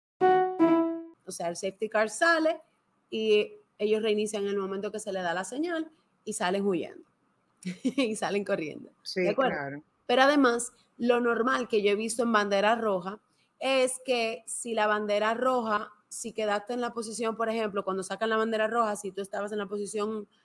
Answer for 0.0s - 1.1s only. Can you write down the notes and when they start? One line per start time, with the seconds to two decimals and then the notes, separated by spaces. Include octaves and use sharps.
0.21 F#4
0.60 E4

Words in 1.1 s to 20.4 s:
O sea, el safety car sale y ellos reinician en el momento que se le da la señal y salen huyendo y salen corriendo. Sí, claro. Pero además, lo normal que yo he visto en bandera roja es que si la bandera roja, si quedaste en la posición, por ejemplo, cuando sacan la bandera roja, si tú estabas en la posición,